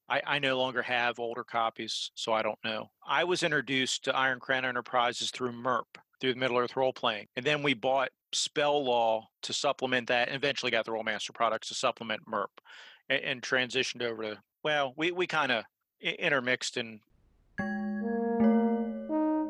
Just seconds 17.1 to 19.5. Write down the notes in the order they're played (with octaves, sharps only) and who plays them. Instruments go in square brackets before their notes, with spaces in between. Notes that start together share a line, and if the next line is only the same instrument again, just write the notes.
[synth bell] G#3 G#6
[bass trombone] A#3
[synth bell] A3 C#5
[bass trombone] D#4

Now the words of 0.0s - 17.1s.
I, I no longer have older copies, so I don't know. I was introduced to Iron Crown Enterprises through MERP, through the Middle Earth role playing, and then we bought Spell Law to supplement that, and eventually got the Rolemaster products to supplement MERP, and, and transitioned over to. Well, we we kind of intermixed and,